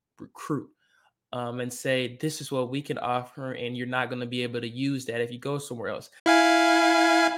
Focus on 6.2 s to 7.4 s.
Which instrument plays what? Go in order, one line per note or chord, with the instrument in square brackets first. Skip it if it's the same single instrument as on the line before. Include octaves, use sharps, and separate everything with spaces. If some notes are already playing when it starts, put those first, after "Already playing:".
[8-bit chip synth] E4 F5 G#5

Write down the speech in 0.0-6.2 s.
recruit um, and say this is what we can offer, and you're not going to be able to use that if you go somewhere else.